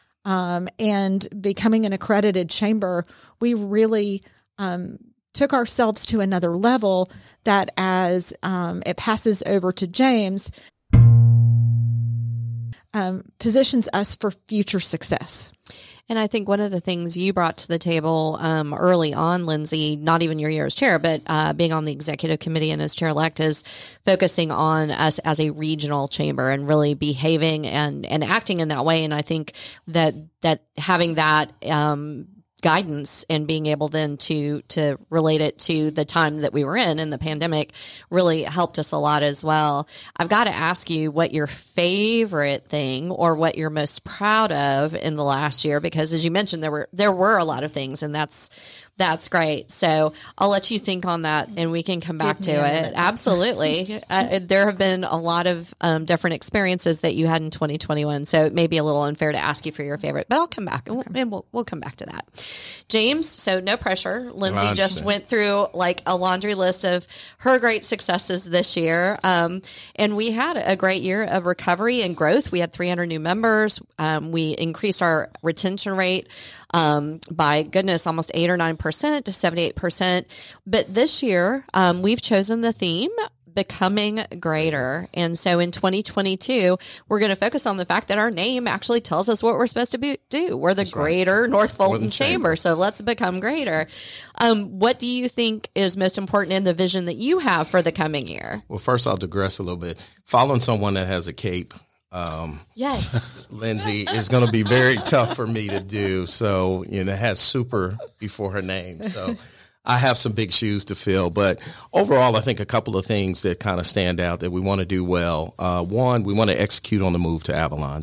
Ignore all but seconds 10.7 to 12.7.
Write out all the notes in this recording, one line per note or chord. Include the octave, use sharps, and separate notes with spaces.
A#2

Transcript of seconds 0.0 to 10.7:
um, and becoming an accredited chamber, we really um, took ourselves to another level that as um, it passes over to James,